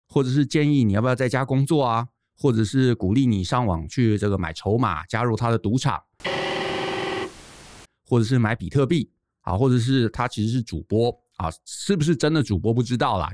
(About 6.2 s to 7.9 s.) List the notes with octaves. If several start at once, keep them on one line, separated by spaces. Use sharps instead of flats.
E4 F#4 G4 C5 C#5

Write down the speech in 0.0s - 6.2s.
或者是建议你要不要在家工作啊？或者是鼓励你上网去这个买筹码，加入他的赌场，